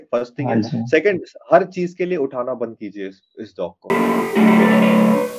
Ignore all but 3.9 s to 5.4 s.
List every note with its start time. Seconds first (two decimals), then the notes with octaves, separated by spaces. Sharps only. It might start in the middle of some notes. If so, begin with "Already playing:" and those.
Already playing: C#3 F3 A#3 G4 A4
4.36 D3 F#3 A3 F#4 G#4
4.47 G4 A4
4.59 A4 B4
4.71 B4 C#5
4.82 B4 C#5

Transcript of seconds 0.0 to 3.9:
फ़र्स्ट थिंग है सेकंड हर चीज़ के लिए उठाना बंद कीजिए इस, इस डॉग को